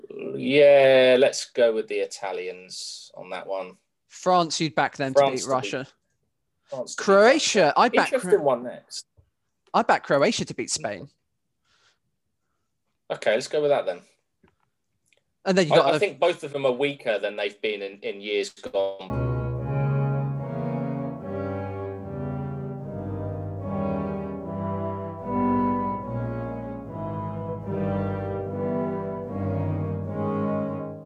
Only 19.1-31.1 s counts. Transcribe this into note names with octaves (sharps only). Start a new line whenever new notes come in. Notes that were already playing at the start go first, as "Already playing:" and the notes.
Already playing: C#2 B2 G#3 C#4
D#2 C#3 G#3 C#4
E2 C#3 E3 A#3 C#4
G2 G3 C#4
E2 C#3 G3
G#1 G2 D#3
E2 D#3 G3 C#4
G2 E3 G3
A#1 G#2 G3 B3
A#1 A#2 G#3 C#4
G#1 G#2 E3
G1 G2 D#3 G3
G1 G2 E3 G3 B3
G1 G2 D#3 A#3 C#4
G#2 D#3 G#3 C#4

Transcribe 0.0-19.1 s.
Uh, yeah, let's go with the Italians on that one. France, you'd back them France to beat Russia. Croatia. I back Interesting one next. I back Croatia to beat Spain. Okay, let's go with that then. And then you got. I, I think both of them are weaker than they've been in, in years gone